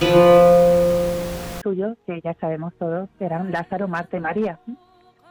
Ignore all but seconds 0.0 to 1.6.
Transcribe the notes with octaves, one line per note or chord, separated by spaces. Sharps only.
F3 B4